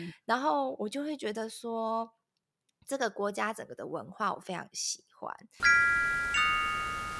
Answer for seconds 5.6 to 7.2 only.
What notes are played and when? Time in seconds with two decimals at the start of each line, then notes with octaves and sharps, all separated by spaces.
5.63 F6 G#6 B6 D7
6.34 D#6 F#6 A6 C#7 F7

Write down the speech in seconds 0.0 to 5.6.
然后我就会觉得说。这个国家整个的文化我非常喜欢，